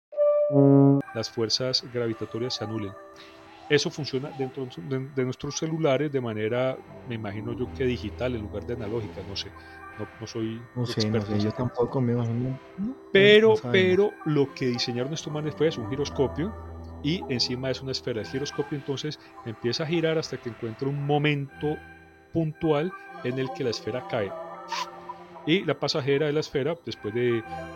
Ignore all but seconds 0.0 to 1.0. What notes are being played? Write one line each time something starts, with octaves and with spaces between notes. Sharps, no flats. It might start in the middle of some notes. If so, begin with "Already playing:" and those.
D5
C#3